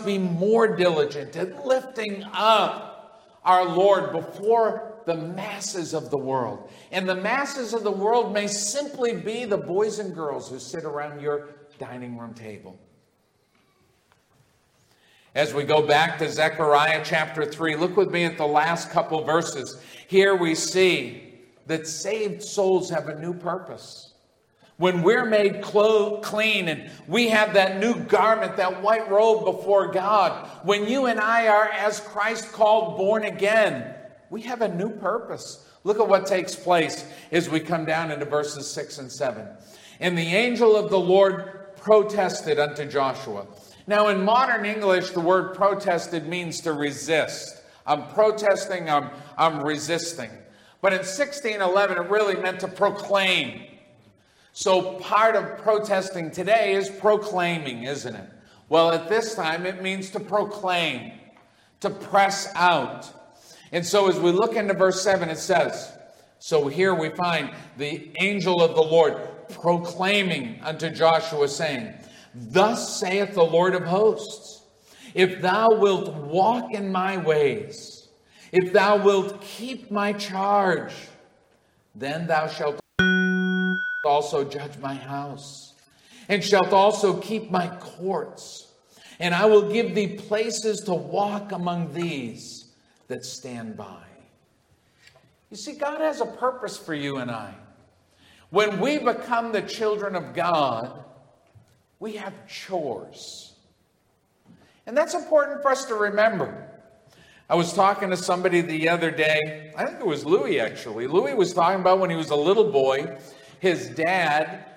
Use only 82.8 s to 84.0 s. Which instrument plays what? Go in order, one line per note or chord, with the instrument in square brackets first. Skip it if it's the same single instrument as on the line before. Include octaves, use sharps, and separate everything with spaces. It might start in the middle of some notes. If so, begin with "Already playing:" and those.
[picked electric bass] F#3 [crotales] F#6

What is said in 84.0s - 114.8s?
also judge my house, and shalt also keep my courts. And I will give thee places to walk among these that stand by. You see, God has a purpose for you and I. When we become the children of God, we have chores. And that's important for us to remember. I was talking to somebody the other day, I think it was Louis actually. Louis was talking about when he was a little boy, his dad,